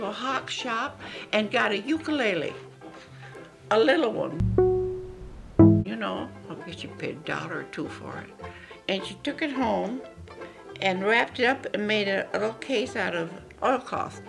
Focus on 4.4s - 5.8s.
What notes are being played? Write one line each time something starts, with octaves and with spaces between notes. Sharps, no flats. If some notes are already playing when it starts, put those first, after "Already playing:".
Already playing: B1 A2 F#3
F#4
G#2 E3 G#3 E4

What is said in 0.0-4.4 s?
to a hawk shop and got a ukulele. A little one,